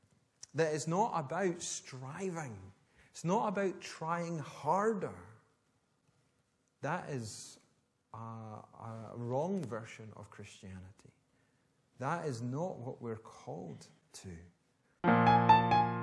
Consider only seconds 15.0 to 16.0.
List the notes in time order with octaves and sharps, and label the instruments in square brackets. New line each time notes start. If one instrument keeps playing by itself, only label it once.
[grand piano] A#2 F3
G#5
A5
G#5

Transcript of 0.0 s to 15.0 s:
That it's not about striving, it's not about trying harder. That is a, a wrong version of Christianity. That is not what we're called to.